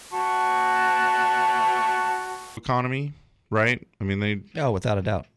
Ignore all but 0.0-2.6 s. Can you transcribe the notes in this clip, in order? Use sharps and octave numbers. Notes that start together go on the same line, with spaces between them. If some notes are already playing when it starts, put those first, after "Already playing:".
F#4 A5 C#6